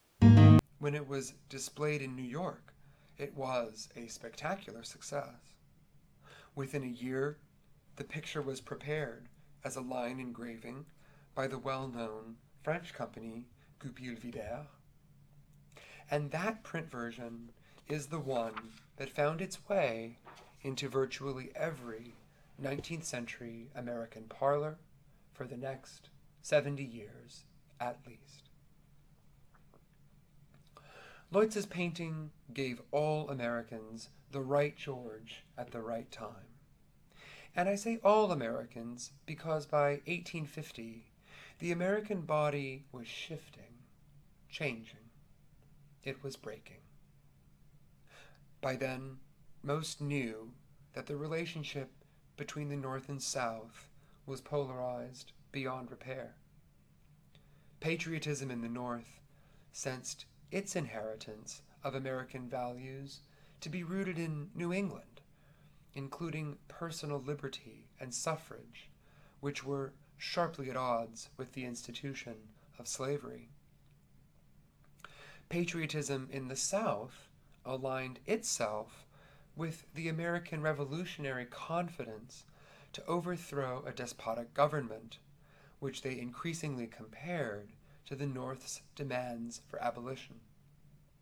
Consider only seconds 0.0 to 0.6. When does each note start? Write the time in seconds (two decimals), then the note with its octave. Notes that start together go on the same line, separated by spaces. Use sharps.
0.22 G#2 A#3
0.37 D#3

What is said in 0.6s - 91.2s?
when it was displayed in New York, it was a spectacular success. Within a year, the picture was prepared as a line engraving by the well known French company Goupil Vibert. And that print version is the one that found its way into virtually every 19th century American parlor for the next 70 years at least. Leutze's painting gave all Americans the right George at the right time. And I say all Americans because by 1850, the American body was shifting, changing. It was breaking. By then, most knew that the relationship between the North and South was polarized beyond repair. Patriotism in the North sensed its inheritance of American values to be rooted in New England, including personal liberty and suffrage, which were sharply at odds with the institution of slavery. Patriotism in the South aligned itself with the American revolutionary confidence to overthrow a despotic government, which they increasingly compared to the North's demands for abolition.